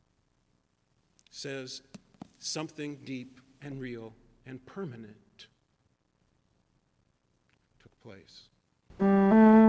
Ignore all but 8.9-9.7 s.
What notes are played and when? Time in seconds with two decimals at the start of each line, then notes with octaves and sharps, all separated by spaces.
9.01 G3
9.31 A3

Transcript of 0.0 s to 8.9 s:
says something deep and real and permanent took place.